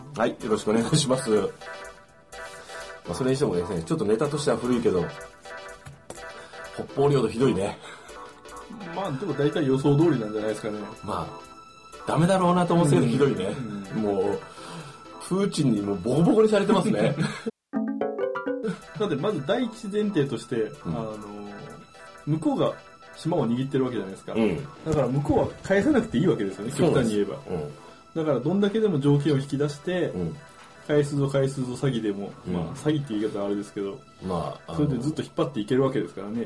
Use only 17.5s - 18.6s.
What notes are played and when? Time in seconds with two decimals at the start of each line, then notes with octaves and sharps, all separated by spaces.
17.73 A3 C4 C#4
17.88 C#4
18.01 G#4 A4 B4 C#5 F5 F#5
18.19 G4 B4 C5
18.35 B5 D6 F6
18.46 C#4 B4 C5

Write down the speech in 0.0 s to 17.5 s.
はい、よろしくお願いします。まあ、それにしてもですね、ちょっとネタとしては古いけど、北方領土ひどいね。まあ、でも大体予想通りなんじゃないですかね。まあ、ダメだろうなと思ってたけどひどいね。もう、プーチンにもうボコボコにされてますね。